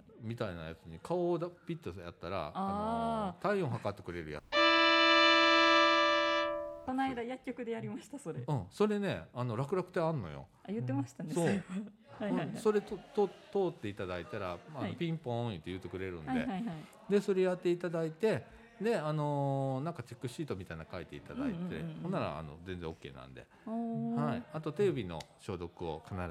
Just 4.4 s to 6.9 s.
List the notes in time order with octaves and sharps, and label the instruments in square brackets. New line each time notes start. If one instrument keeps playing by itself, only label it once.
[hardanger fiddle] E4 D5